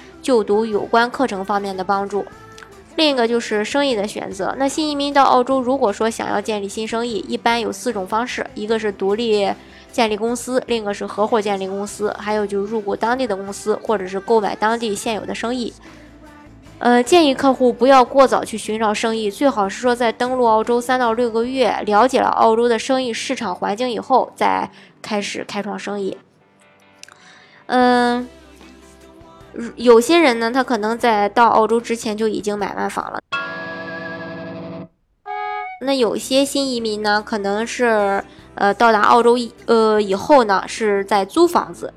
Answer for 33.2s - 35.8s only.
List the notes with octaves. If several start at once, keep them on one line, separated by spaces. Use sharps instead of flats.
F#2 E3 C#6 F6 G#6 E7
G#4 F#5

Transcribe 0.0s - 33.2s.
就读有关课程方面的帮助。另一个就是生意的选择。那新移民到澳洲，如果说想要建立新生意，一般有四种方式：一个是独立建立公司，另一个是合伙建立公司，还有就是入股当地的公司，或者是购买当地现有的生意。呃，建议客户不要过早去寻找生意，最好是说在登陆澳洲三到六个月，了解了澳洲的生意市场环境以后，再开始开创生意。嗯，有些人呢，他可能在到澳洲之前就已经买完房了。